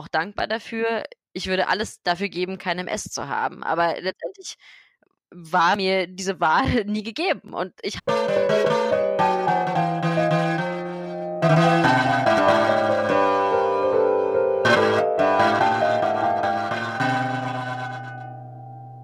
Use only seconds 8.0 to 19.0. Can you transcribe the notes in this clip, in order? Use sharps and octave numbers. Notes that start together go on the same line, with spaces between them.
A3 B4 C#5
G3
B4 C#5
G#3
G#3 B4 C#5
A3
G3 C#5 D#5
F#3 G5 A5
F3 F#5 G#5
F3
E3 F5 G5
E3
D#5 F5
E3
F3
E3 E5 F#5
D#3
E3
F5 G5
B2 G5 A5
F5 G5
G#2 E5 F#5
G2
G#2 D5 E5
C#5 D#5
C5 D5
G2 B4 C#5
A#4 C5
C5
A4 B4
A#4 C5
A2
G#2 A4 B4
D#5 F5
G2 E5 F#5
G#2 F5 G5
A2 G5 A5
D#5 F5
G#2 E5 F#5
F5 G5
G#2 F5 G5
A2
B2